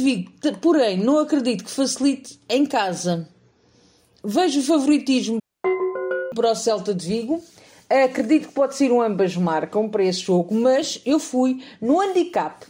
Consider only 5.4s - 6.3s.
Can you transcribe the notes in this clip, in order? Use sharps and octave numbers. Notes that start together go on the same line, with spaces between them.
F#4 F#5
F#4
C5
C5